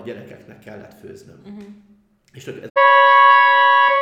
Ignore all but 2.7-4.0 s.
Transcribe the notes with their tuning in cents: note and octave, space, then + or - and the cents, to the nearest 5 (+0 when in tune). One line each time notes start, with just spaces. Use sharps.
C#5 +0 B5 -15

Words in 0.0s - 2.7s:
gyerekeknek kellett főznöm. Uh-huh. És ez